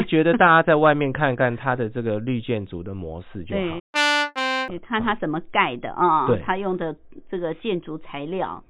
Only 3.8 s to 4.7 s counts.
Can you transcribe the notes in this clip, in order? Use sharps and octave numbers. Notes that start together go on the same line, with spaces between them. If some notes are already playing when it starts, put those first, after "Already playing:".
D4
C4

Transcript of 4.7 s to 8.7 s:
对，看它怎么盖的啊，对它用的这个建筑材料。